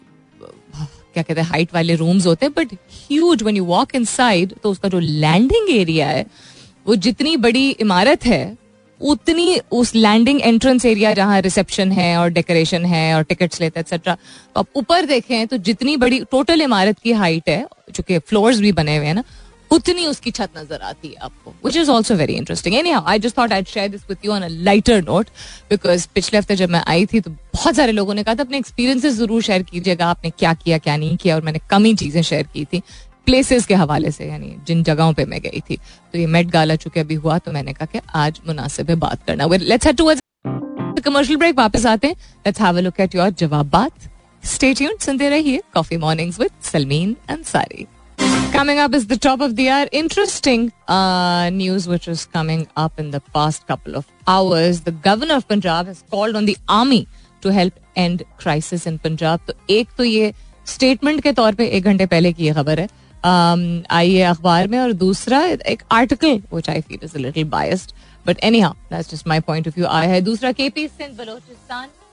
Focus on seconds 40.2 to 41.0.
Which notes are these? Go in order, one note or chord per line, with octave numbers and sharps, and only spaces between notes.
C2 C3 F3 D4
C4
C3 F3 G3